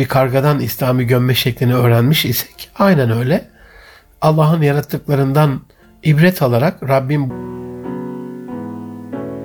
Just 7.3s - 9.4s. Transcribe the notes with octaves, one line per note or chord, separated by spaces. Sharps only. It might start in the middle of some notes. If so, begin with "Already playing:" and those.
Already playing: E2 B2 F#3 B3
C#3 F#3 B3
G#2 E3 B3
E2 B2 A3 C#4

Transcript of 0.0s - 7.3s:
bir kargadan İslami gömme şeklini öğrenmiş isek aynen öyle. Allah'ın yarattıklarından ibret alarak Rabbim